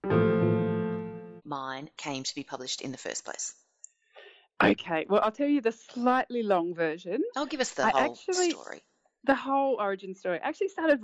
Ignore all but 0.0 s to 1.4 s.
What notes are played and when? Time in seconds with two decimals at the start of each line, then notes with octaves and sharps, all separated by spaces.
0.04 G3
0.10 A2 E3 F3 A3 A#3 F4
0.41 A2 E3 A#3 F4